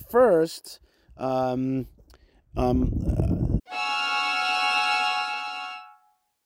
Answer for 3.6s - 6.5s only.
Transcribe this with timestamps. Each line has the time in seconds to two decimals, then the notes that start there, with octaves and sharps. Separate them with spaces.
3.71 F#5 G#5 C#6 E6 F6